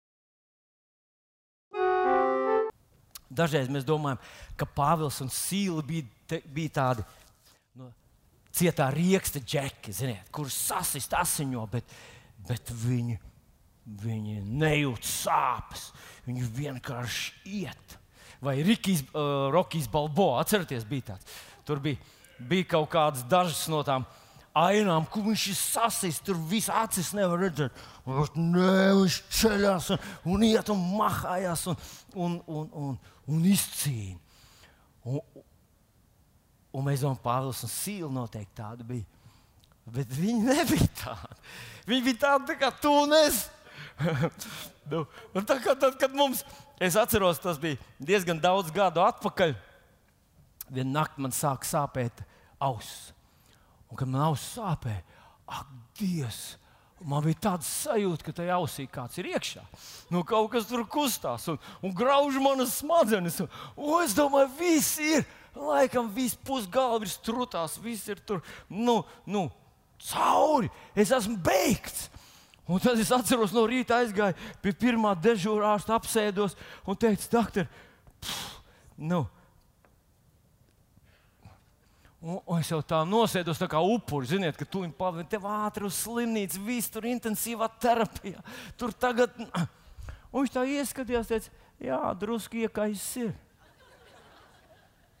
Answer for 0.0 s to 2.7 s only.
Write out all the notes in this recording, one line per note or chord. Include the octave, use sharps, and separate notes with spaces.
F#4 G#4 D#6
C4 G4
A4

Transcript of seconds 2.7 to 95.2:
dažreiz mēs domājam, ka Pāvils un Sīla bija, te, bija tādi no, cietā rieksta džeki, ziniet, kurus sasist asiņo, bet, bet viņi, viņi nejūt sāpes. Viņi vienkārši iet. Vai Rikijs, uh, Rokijs Balbo, atcerieties, bija tāds. Tur bija, bija kaut kādas dažas no tām ainām, kur viņš ir sasprāstis. Tur viss acis nevar redzēt. Ne, viņš ceļās un, un iet un mahājās un, un, un, un, un izcīna. Un, un mēs domājam, Pāvils un Sīla noteikti tādi bija. Bet viņi nebija tādi. Viņi bija tādi tā kā tu un es. nu, un tā kā tad, kad mums, es atceros, tas bija diezgan daudz gadu atpakaļ. Vienu nakti man sāka sāpēt auss. Un kad man auss sāpēja, ak, Dievs! Man bija tāds sajūta, ka tajā ausī kāds ir iekšā. Nu, kaut kas tur kustās un, un grauž manas smadzenes. Un, un es domāju, viss ir. Laikam viss pusgalva ir strutās, viss ir tur nu, nu, cauri. Es esmu beigts. Un tad es atceros, no rīta aizgāju pie pirmā dežūra ārsta, apsēdos un teicu, doktor, pff, nu, Un, un es jau tā nosēdos tā kā upuris, ziniet, ka tu viņu pavadi, tev ātri uz slimnīcu, viss tur intensīvā terapijā. Tur tagad, un viņš tā ieskatījās, teica, jā, drusku iekais ir.